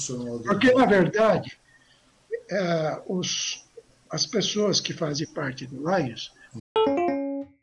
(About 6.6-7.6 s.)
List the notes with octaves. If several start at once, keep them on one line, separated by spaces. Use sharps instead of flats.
A4
C#4
F4
C#4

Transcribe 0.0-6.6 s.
senhor Porque, na verdade, é, os, as pessoas que fazem parte do Lions hum.